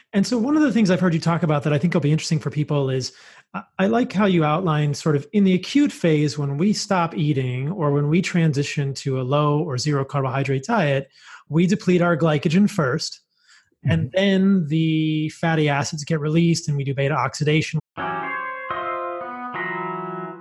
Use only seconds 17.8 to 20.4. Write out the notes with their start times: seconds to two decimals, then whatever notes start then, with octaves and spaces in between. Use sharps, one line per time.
17.98 E3 F#3 C#4 F#4 G4
18.23 C5 C#5
18.70 F4 C5 D#5 E5 C6
19.21 B3
19.54 E3 F#3 F4 A#5 B5